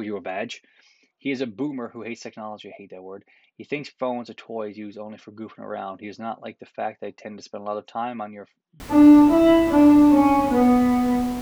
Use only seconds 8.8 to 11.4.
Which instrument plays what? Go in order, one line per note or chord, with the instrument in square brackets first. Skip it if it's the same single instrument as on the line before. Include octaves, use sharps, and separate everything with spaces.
[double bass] D4
E4
D4
C#4
B3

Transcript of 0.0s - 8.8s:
you a badge. He is a boomer who hates technology. I hate that word. He thinks phones are toys used only for goofing around. He does not like the fact that I tend to spend a lot of time on your